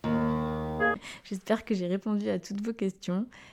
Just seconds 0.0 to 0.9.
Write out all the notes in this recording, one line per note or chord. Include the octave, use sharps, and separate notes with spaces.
D#2
A#3 G#4